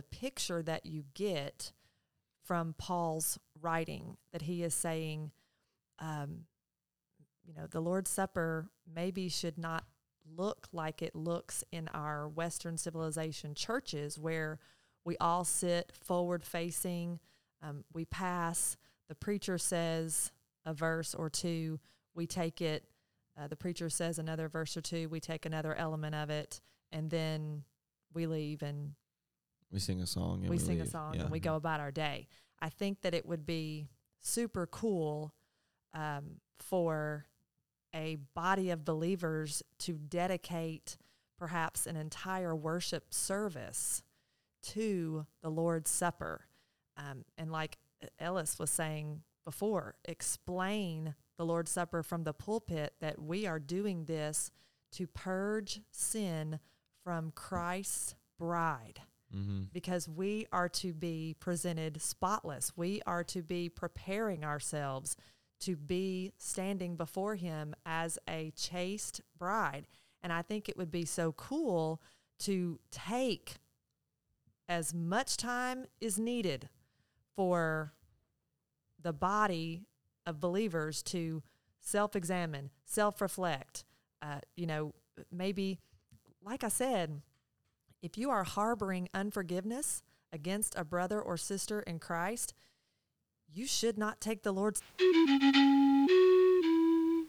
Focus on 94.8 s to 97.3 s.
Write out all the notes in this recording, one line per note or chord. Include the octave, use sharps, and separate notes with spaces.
F#4
E4
C#4
C#4
C#4
F#4
E4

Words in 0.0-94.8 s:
picture that you get from Paul's writing that he is saying, um, you know, the Lord's Supper maybe should not look like it looks in our Western civilization churches where we all sit forward facing, um, we pass, the preacher says a verse or two, we take it, uh, the preacher says another verse or two, we take another element of it, and then we leave and we sing a song. And we, we, sing a song Yeah. and we go about our day. I think that it would be super cool um, for a body of believers to dedicate perhaps an entire worship service to the Lord's Supper. Um, and like Ellis was saying before, explain the Lord's Supper from the pulpit that we are doing this to purge sin from Christ's bride Mm-hmm. because we are to be presented spotless. We are to be preparing ourselves to be standing before Him as a chaste bride. And I think it would be so cool to take as much time is needed for the body of believers to self examine, self reflect. Uh, you know, maybe, like I said, if you are harboring unforgiveness against a brother or sister in Christ, you should not take the Lord's